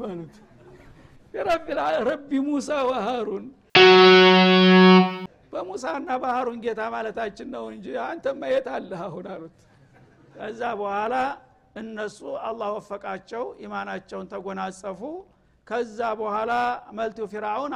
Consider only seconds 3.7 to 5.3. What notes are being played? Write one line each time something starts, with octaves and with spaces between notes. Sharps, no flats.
F#3